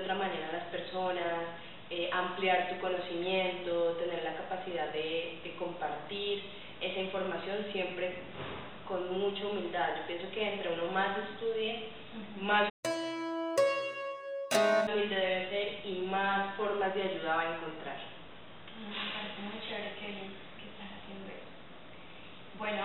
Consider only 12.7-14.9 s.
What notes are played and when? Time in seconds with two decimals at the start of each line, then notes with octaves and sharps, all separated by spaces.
12.85 E4
13.58 C#5
14.51 G#3 A3 C#4 D#4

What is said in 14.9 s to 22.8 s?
humilde debe ser y más formas de ayuda va a encontrar. Me parece muy chévere que, que estás haciendo eso. Bueno,